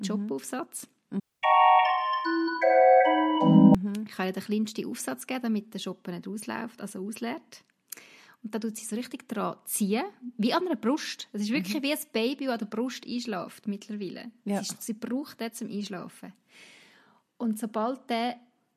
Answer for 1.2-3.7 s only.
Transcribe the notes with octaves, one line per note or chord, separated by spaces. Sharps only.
D#5 F#5 G5 A5 A#5 C#6
C6 A6
E4 F#6
C5 C#5 E5 F#5
D#4 B5
E3 G3 G#3 C4 D#4